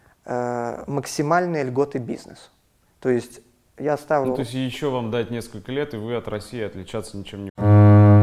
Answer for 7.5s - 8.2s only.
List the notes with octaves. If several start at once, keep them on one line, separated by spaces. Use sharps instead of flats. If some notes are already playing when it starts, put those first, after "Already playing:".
G#2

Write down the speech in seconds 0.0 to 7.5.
э,– максимальные льготы бизнесу. То есть я ставлю... Ну, то есть еще вам дать несколько лет, и вы от России отличаться ничем не